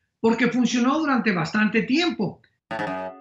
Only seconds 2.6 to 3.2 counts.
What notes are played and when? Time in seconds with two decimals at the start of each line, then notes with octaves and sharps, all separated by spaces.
2.71 A2
2.79 G#2
2.87 F#2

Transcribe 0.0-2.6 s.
porque funcionó durante bastante tiempo.